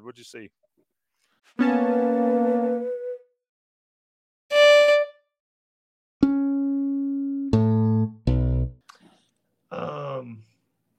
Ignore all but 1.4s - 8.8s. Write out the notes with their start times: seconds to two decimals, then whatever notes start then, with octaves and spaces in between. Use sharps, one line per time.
1.59 A#3 B3 C#4 B4 A5
4.53 D5
6.23 C#4
7.53 A2
8.27 B1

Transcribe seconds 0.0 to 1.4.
What'd you see?